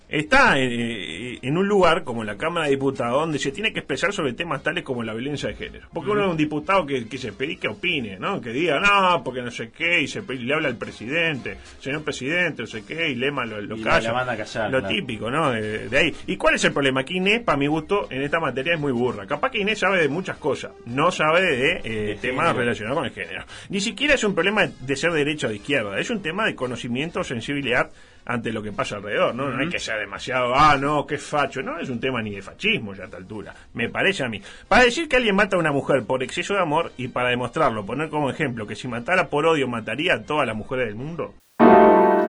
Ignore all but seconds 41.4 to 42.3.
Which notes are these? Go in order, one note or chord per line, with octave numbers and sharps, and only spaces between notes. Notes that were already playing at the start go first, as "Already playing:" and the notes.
G3 A3 B3 D#4 F4 F#4